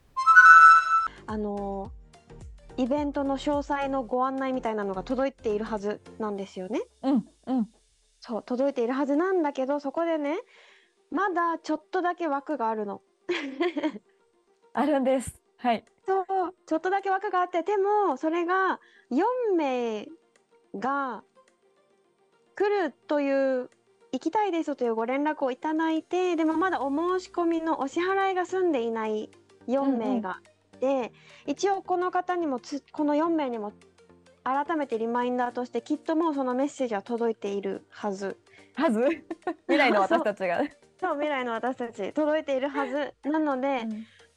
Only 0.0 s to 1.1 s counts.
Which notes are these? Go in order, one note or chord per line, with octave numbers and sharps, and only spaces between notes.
C6
E6
F#6
E6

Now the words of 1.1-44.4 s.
あのイベントの詳細のご案内みたいなのが届いているはずなんですよね。うん、うん。そう届いているはずなんだけどそこでねまだちょっとだけ枠があるの。あるんです。はい。そうちょっとだけ枠があってでもそれが 4名 が来るという行きたいですというご連絡をいただいてでもまだお申し込みのお支払いが済んでいない 4名が いて、一応この方にもつこの4名にも 改めてリマインダーとしてきっともうそのメッセージは届いているはず。はず、未来の私たちが。そう未来の私たち届いているはずなので、うん